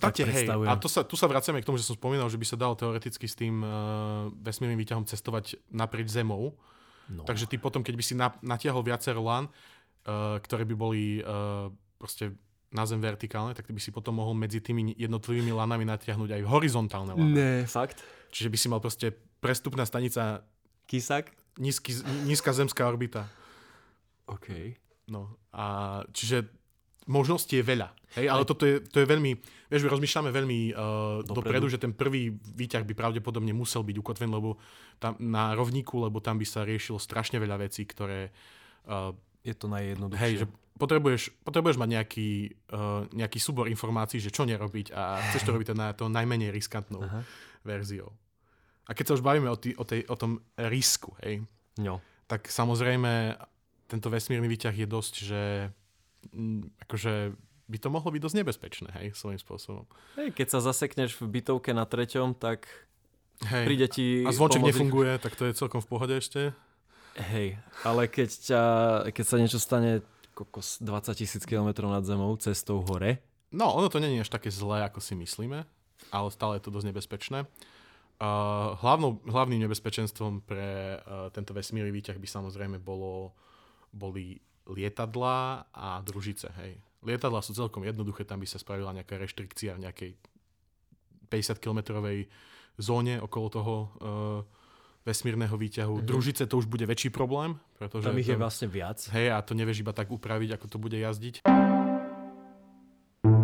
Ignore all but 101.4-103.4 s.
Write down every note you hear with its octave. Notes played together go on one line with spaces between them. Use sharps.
G3 C4
A2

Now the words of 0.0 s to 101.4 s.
to tak podstate, hej, predstavujem. a to sa, tu sa vraciame k tomu, že som spomínal, že by sa dalo teoreticky s tým uh, vesmírnym výťahom cestovať naprieč zemou. No. Takže ty potom, keď by si na, natiahol viacero lán, uh, ktoré by boli uh, proste na zem vertikálne, tak ty by si potom mohol medzi tými jednotlivými lanami natiahnuť aj horizontálne lana. Ne, fakt? Čiže by si mal proste prestupná stanica Kisak? nízky, nízka zemská orbita. OK. No a čiže možností je veľa. Hej, ale toto je, to je veľmi, vieš, my rozmýšľame veľmi uh, dopredu. dopredu, že ten prvý výťah by pravdepodobne musel byť ukotven, lebo tam, na rovníku, lebo tam by sa riešilo strašne veľa vecí, ktoré... Uh, je to najjednoduchšie. Hej, že potrebuješ, potrebuješ mať nejaký, uh, nejaký súbor informácií, že čo nerobiť a chceš to robiť na to najmenej riskantnou Aha. verziou. A keď sa už bavíme o, tý, o, tej, o tom risku, hej, no. tak samozrejme tento vesmírny výťah je dosť, že akože by to mohlo byť dosť nebezpečné, hej, svojím spôsobom. Hej, keď sa zasekneš v bytovke na treťom, tak hej. príde ti... A zvonček pomôcť... nefunguje, tak to je celkom v pohode ešte. Hej, ale keď, ťa, keď sa niečo stane kokos 20 tisíc km nad zemou cestou hore. No, ono to je až také zlé, ako si myslíme, ale stále je to dosť nebezpečné. Uh, hlavnou, hlavným nebezpečenstvom pre uh, tento vesmírny výťah by samozrejme bolo, boli lietadlá a družice, hej. Lietadlá sú celkom jednoduché, tam by sa spravila nejaká reštrikcia v nejakej 50-kilometrovej zóne okolo toho uh, vesmírneho výťahu. Mm-hmm. Družice to už bude väčší problém, pretože... Tam ich je vlastne viac. Hej, a to nevieš iba tak upraviť, ako to bude jazdiť,